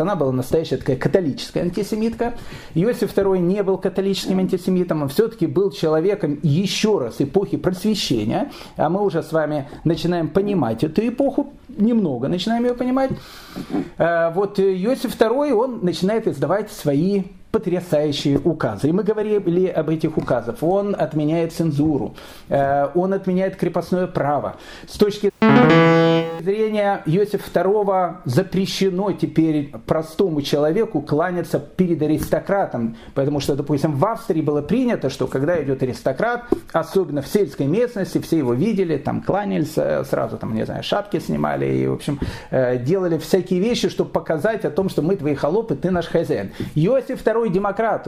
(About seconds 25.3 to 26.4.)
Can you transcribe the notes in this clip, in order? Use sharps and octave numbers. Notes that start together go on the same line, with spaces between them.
A3
C#3
B3
D#3
E3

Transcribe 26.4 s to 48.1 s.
зрения Иосифа II запрещено теперь простому человеку кланяться перед аристократом, потому что, допустим, в Австрии было принято, что когда идет аристократ, особенно в сельской местности, все его видели, там кланялись, э, сразу там, не знаю, шапки снимали и, в общем, э, делали всякие вещи, чтобы показать о том, что мы твои холопы, ты наш хозяин. Иосиф II демократ,